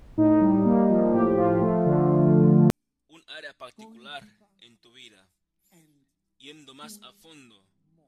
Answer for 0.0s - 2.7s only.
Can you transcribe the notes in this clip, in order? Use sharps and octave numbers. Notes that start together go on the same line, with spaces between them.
A2 D#4
G3
A#3
F3
A2 G4
F3 F4
A3
D3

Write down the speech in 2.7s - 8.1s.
un área particular en tu vida, yendo más a fondo